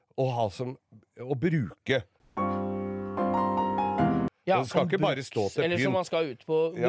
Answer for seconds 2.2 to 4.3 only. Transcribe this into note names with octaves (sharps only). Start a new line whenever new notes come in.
G2 G3 C4 F4 C#6
G2 G3 C4 F4 C6
A#5
C6
A#5
G#5
E2 C3 E3 G#3 F5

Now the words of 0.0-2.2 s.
og ha som Å bruke.